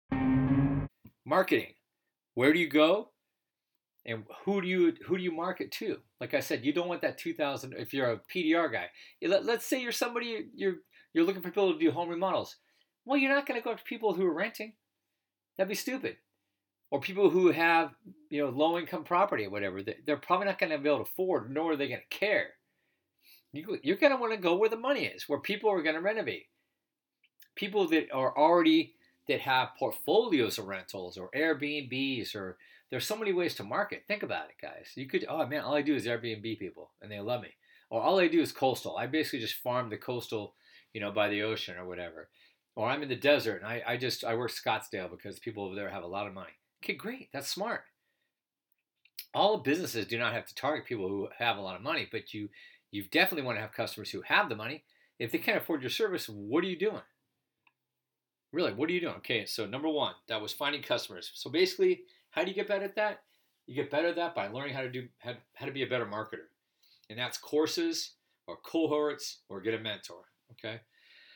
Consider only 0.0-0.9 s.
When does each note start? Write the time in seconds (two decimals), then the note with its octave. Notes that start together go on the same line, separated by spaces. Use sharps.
0.12 G1 C3 C4
0.36 C#3
0.47 C#3 C#4
0.58 G1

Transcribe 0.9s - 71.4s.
marketing. Where do you go? And who do you who do you market to? Like I said, you don't want that 2000 if you're a PDR guy. Let, let's say you're somebody you're you're looking for people to do home remodels. Well, you're not going to go to people who are renting. That'd be stupid. Or people who have you know low income property or whatever. They're probably not going to be able to afford, nor are they going to care. You, you're going to want to go where the money is, where people are going to renovate. People that are already that have portfolios of rentals or Airbnbs or there's so many ways to market. Think about it, guys. You could oh man, all I do is Airbnb people and they love me. Or all I do is coastal. I basically just farm the coastal, you know, by the ocean or whatever. Or I'm in the desert and I, I just I work Scottsdale because people over there have a lot of money. Okay, great. That's smart. All businesses do not have to target people who have a lot of money, but you you definitely want to have customers who have the money. If they can't afford your service, what are you doing? Really, what are you doing? Okay, so number one, that was finding customers. So basically, how do you get better at that? You get better at that by learning how to do how, how to be a better marketer, and that's courses or cohorts or get a mentor. Okay.